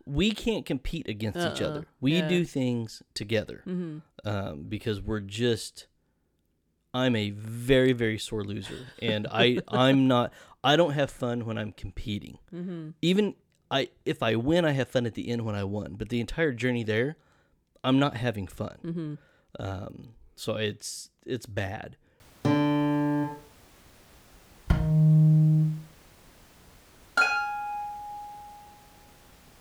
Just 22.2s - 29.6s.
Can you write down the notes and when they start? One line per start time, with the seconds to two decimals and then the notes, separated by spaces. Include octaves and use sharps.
22.45 D3
24.70 D#3
27.17 G#5 F6